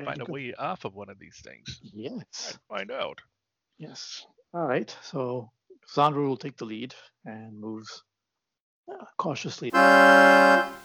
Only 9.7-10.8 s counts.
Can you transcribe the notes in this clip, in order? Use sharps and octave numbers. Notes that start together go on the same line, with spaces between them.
G3 C#4 F4 C6 E6 G6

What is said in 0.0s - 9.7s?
Very find a good. way off of one of these things. Yes. Find out. Yes. All right. So Zandra will take the lead and moves uh, cautiously